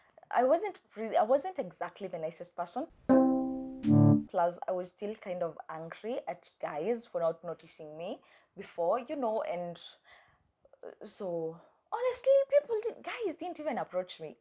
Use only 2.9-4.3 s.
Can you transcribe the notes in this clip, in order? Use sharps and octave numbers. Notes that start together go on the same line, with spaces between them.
C4 E4
A2 D3